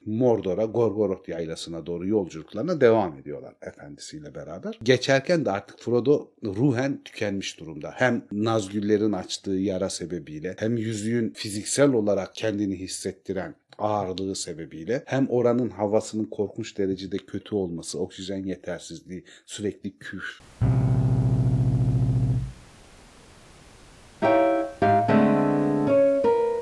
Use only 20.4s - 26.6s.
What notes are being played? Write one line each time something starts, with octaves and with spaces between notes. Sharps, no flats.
A#1 C3
D#4 E4 G4 C#5 F5 G5
G#2 G4 F5
D3 G#3 A3 B3 C4 D4
C#4 C#5
A#4 B4